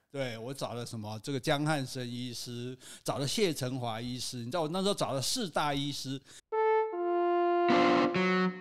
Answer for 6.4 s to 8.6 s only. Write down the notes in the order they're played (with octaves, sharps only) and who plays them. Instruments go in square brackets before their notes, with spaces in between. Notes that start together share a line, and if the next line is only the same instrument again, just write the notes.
[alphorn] A4
F4
[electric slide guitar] B3 D4 C5
F#3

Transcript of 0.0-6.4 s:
对我找了什么？这个江汉生医师，找了谢成华医师。你知道我那时候找了四大医师，